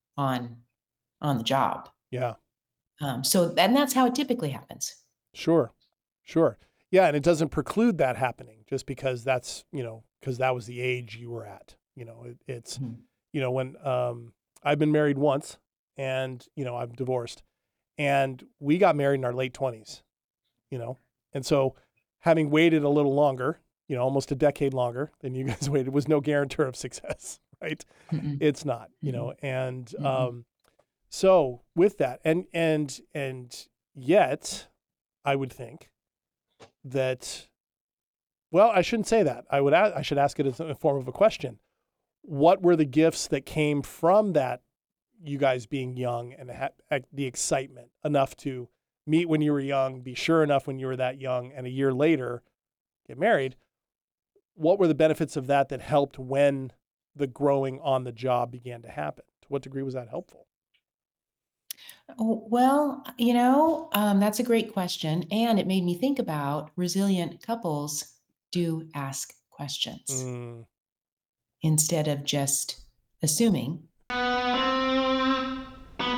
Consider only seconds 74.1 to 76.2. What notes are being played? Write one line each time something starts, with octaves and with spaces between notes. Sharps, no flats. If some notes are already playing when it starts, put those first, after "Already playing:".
Already playing: B3
C4
B3